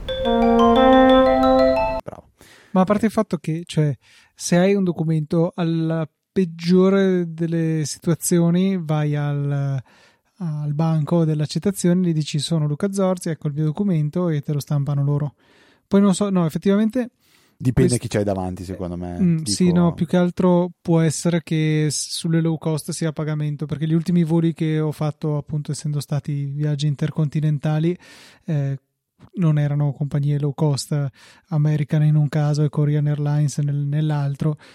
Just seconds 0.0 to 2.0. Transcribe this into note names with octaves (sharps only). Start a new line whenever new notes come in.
C5
A#3 C5
G5
C6
C4 C5
C5
C5
C4 E5
E6
E5
A5